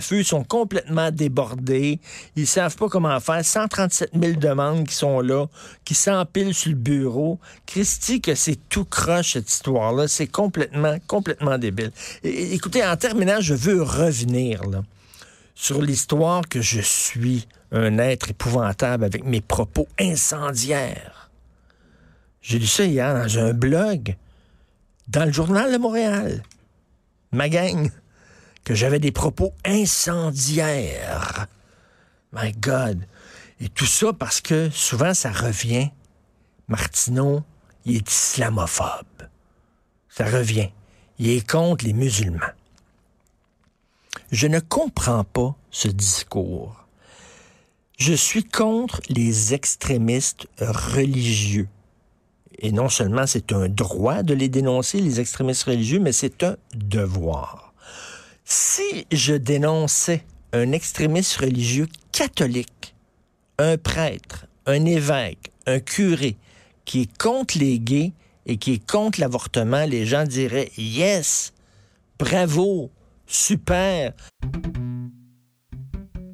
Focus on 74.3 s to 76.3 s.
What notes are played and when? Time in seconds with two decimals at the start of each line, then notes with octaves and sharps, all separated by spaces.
74.43 C3
74.54 E3
74.64 E3
74.75 B2
75.72 C3
75.94 G3
76.15 F#3